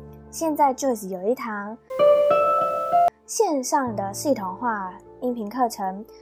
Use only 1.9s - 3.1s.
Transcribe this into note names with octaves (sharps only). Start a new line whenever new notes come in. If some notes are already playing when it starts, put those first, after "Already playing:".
Already playing: C5
D5
E5
E5
F5